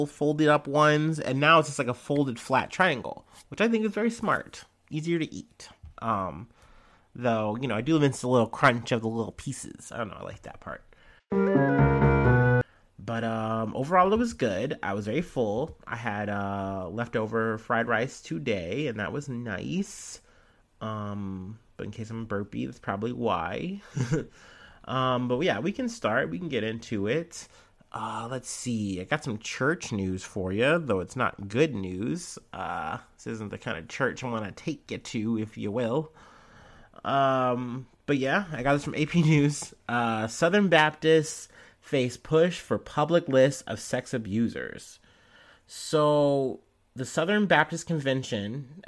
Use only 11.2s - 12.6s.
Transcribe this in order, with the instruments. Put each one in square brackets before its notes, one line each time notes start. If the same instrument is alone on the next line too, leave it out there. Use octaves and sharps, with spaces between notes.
[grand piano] G3 [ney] A#4
[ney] D5
[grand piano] C#3 [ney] C#5
[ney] B4
[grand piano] C#2 [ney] A#4
[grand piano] C#2 [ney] A#4
[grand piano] B2 [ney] B4